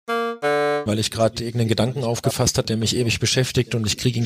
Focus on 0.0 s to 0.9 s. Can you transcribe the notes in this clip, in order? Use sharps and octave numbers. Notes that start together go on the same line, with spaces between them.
A#3
D3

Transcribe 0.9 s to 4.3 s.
weil ich gerade irgendeinen Gedanken aufgefasst hat, der mich ewig beschäftigt und ich kriege ihn